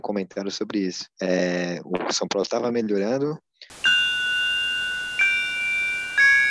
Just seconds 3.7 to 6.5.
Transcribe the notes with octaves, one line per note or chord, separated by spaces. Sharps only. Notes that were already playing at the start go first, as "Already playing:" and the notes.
F#6 G6 F7
G6 D7
G#6 C#7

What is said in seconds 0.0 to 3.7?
comentário sobre isso. É, o São Paulo estava melhorando